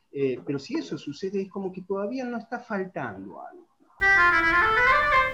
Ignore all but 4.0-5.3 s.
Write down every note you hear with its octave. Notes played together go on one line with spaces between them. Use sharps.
G4
F4
E4
E4
F4
A4
B4
C5
D5
D5
C5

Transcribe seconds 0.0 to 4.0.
eh, pero si eso sucede es como que todavía no está faltando algo.